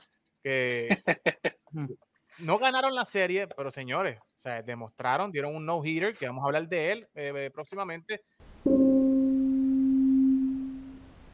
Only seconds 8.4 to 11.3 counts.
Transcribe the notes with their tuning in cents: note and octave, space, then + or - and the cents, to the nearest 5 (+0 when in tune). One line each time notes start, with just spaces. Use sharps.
C4 +30